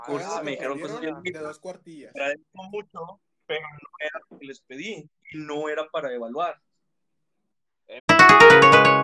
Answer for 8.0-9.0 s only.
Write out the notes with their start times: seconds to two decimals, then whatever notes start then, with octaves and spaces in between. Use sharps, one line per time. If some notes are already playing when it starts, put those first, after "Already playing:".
8.09 E4
8.19 F#4
8.29 G#4
8.40 A#4
8.50 C#3 B4
8.62 C#5
8.72 G#3 B4
8.85 C#5